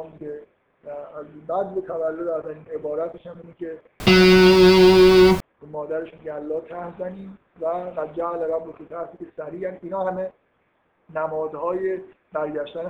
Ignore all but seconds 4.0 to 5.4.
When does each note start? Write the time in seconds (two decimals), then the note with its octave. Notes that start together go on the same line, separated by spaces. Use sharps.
4.08 F#3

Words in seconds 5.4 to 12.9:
مادرش میگه الله ته زنیم و قد جعل رب که تحت که سریع. اینا همه نمادهای برگشتن